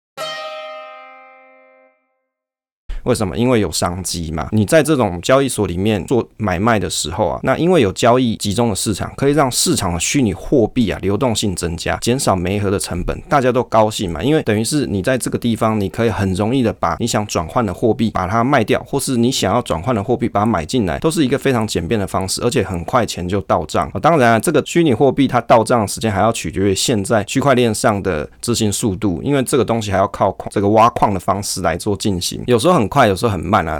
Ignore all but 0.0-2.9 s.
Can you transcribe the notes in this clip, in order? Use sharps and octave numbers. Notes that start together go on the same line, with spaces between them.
C4 D#5